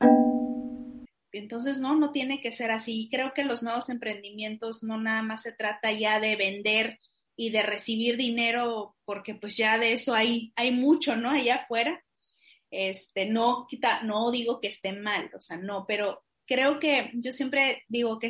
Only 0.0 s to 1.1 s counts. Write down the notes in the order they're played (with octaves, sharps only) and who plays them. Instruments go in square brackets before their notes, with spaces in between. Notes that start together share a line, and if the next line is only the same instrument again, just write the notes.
[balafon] A#3 B3 D4 B4 D#5 G5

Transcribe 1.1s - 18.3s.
Entonces, no, no tiene que ser así. Creo que los nuevos emprendimientos no nada más se trata ya de vender y de recibir dinero, porque pues ya de eso hay, hay mucho, ¿no? Allá afuera. Este, no, no digo que esté mal, o sea, no, pero creo que yo siempre digo que